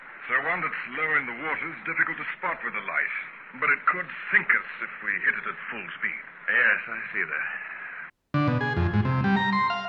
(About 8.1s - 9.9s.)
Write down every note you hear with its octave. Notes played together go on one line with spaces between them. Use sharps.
D3
B2
G#4
F2
G#2
C3
G3
A#5
C6
F5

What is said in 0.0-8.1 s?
So one that's low in the water is difficult to spot with the light. But it could sink us if we hit it at full speed. Yes, I see that.